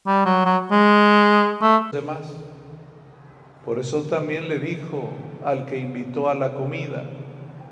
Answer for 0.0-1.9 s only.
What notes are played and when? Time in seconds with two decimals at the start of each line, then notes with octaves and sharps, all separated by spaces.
0.07 G3
0.25 F#3
0.45 F#3
0.71 G#3
1.61 A3